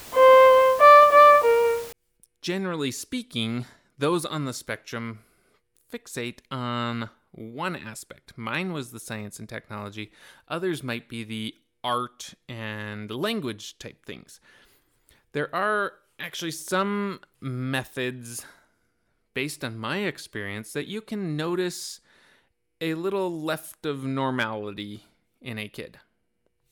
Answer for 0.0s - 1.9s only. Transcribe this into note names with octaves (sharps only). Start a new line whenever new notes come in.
C5
D5
D5
A#4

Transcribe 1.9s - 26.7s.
generally speaking, those on the spectrum fixate on one aspect. Mine was the science and technology, others might be the art and language type things. There are actually some methods based on my experience that you can notice a little left of normality in a kid.